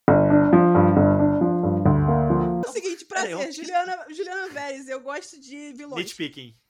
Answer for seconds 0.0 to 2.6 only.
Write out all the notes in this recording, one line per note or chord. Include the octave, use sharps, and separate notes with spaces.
G1
D4
F3
G2
G1
D4
F3
G2
D2
A#3
F3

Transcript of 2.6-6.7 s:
o seguinte, prazer, Juliana, Juliana Vélez, eu gosto de vilões. nitpicking.